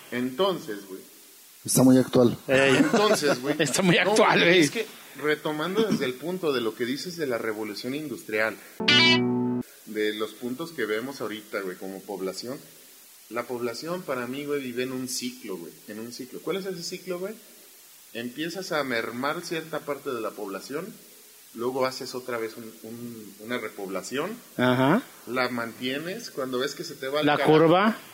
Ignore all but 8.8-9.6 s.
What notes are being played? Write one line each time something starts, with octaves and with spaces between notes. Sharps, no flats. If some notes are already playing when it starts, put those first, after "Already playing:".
Already playing: F#3 A3
B2 D4
E4
B2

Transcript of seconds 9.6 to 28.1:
de los puntos que vemos ahorita, güey, como población, la población para mí, güey, vive en un ciclo, güey, en un ciclo. ¿Cuál es ese ciclo, güey? Empiezas a mermar cierta parte de la población, luego haces otra vez un- un- una repoblación, Ajá. la mantienes, cuando ves que se te va La carajo, curva